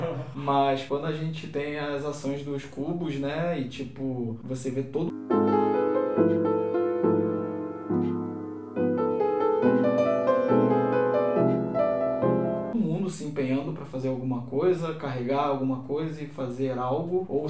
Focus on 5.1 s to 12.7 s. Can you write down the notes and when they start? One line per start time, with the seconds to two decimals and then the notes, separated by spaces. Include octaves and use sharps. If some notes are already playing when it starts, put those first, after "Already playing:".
Already playing: G#2 C4
5.30 G#2 G#3 C4 F4 A4
5.47 A4
5.52 G#4
5.74 B4
5.95 C5
6.16 G#2 F3 A3 E4 B4
6.45 A4
6.74 F4
7.03 G#2 F3 A3 E4 A4
7.90 G#2 F3 B3
8.76 G#2 F3 B3 B4
8.98 A4
9.20 G#4
9.40 A4
9.62 B2 G#3 C4 B4
9.84 D5
9.98 D5
10.05 E5
10.27 C5
10.48 B2 G#3 C4 A4
10.70 G#4
10.92 B4
11.14 D5
11.35 C2 C3 F3 G#3 E5
11.74 E5
11.79 D5
12.00 E5
12.22 C2 C3 F3 G#3 C5
12.43 E5